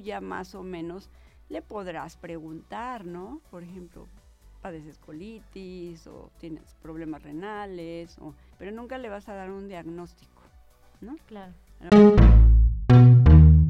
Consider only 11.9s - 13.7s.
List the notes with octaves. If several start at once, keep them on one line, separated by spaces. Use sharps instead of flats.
G#3
A1
B2
D#2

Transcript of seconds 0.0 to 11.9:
ya más o menos le podrás preguntar, ¿no? Por ejemplo, padeces colitis o tienes problemas renales, o, pero nunca le vas a dar un diagnóstico, ¿no? Claro. A lo